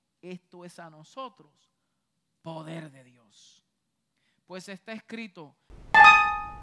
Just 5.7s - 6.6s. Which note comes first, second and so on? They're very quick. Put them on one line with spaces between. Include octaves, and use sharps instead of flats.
A5 G#5 D#6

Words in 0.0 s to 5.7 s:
esto es a nosotros, poder de Dios. Pues está escrito,